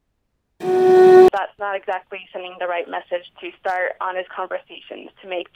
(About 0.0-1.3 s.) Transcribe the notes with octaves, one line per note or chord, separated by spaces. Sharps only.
F#4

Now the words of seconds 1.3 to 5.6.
that's not exactly sending the right message to start honest conversations to make